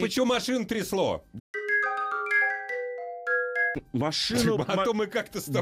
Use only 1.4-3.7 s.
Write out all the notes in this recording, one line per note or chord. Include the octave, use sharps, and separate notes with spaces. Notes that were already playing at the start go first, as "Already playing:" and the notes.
G#4 G6 B6
G#6 C7
C5 G5 D#6 G6
D#6 G6
G#4 D6 F6
D7
G#6 C7
C5 G5 G#6
G6 B6
B4 G6 B6
F5
B4 F6 G#6
F5 G#6 C7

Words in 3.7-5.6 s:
машину... А ма- то мы как-то с тобой...